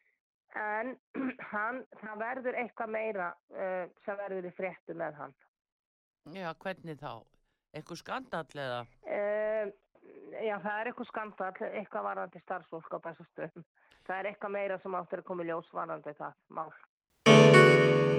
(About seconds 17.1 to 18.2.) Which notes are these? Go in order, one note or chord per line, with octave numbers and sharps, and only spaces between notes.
E2 D3 A3
F#4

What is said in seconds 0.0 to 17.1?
En hann, það verður eitthvað meira uh, sem verður í fréttu með hann. Já, hvernig þá? Eitthvað skandall eða? Uh, já, það er eitthvað skandal, eitthvað varðandi starfsfólk á bestastöðum. Það er eitthvað meira sem áttur að koma í ljós varðandi það mál.